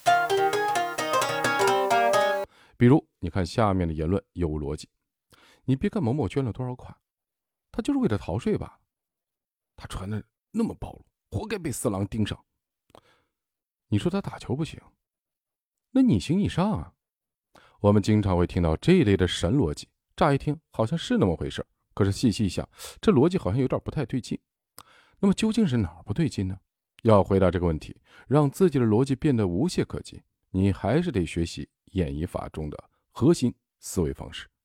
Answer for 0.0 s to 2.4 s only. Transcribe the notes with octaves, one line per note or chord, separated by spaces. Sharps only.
D#3 F4 F5
G4 G5
D#3
G#4 G#5
D#3
F4 F5
D#3 D#4 D#5
C5
C#4 C#5
D#3
C#4 C#5
G3 A#4
C4 C5
G3 A#3 A#4
G#3 G#4
C#4